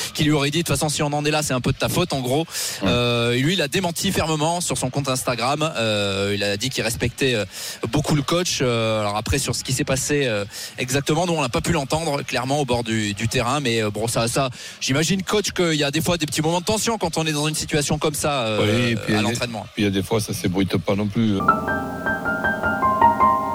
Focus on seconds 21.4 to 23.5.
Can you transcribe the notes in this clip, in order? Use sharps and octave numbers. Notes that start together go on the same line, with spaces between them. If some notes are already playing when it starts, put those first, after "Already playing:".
Already playing: F2 D3 G3 A#3 D6
E6
G6
G6
F6
G6
F6
C6
A#5
C6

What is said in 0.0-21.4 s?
qui lui auraient dit de toute façon si on en est là, c'est un peu de ta faute en gros. Euh, lui, il a démenti fermement sur son compte Instagram. Euh, il a dit qu'il respectait euh, beaucoup le coach. Euh, alors après sur ce qui s'est passé euh, exactement, nous on n'a pas pu l'entendre clairement au bord du, du terrain, mais euh, bon ça, ça, j'imagine coach qu'il y a des fois des petits moments de tension quand on est dans une situation comme ça euh, Oui, puis à l'entraînement. Puis il y a des fois, ça s'ébruite pas non plus.